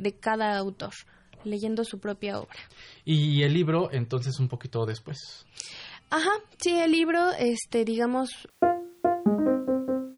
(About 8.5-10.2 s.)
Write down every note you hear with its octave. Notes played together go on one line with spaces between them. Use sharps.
F4
F4
G#3
D#4
C4
C4
C4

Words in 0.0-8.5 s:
de cada autor leyendo su propia obra. Y el libro entonces un poquito después. Ajá, sí, el libro, este, digamos,